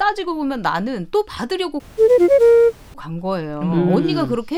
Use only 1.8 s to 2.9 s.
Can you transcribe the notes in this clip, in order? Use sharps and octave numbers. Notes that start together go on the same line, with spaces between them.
A4
B4
F4
C#5
A#4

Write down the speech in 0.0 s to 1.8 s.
따지고 보면 나는 또 받으려고